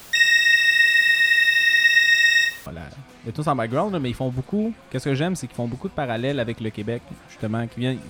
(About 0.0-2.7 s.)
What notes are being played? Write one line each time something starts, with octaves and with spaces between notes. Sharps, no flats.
A#6 E7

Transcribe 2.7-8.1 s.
la il y a tous en background là, mais ils font beaucoup. Qu'est-ce que j'aime c'est qu'ils font beaucoup de parallèles avec le Québec justement qui viennent